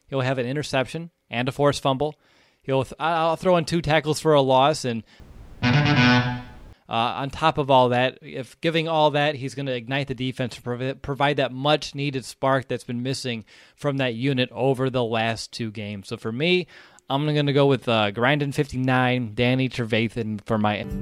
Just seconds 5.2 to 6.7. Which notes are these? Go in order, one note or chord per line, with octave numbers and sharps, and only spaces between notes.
B2
D3
D3
B2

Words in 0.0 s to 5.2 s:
He'll have an interception and a forced fumble. He'll I'll throw in two tackles for a loss, and